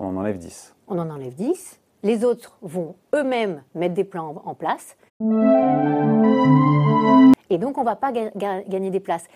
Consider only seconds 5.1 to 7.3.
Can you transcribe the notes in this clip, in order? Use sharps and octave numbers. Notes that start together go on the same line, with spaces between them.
A3
E5
C4
G5
D3 F#5
G5
D3 A5
G5
A3
C4 B5
D3
C6
D3
C6
A3 B5
C4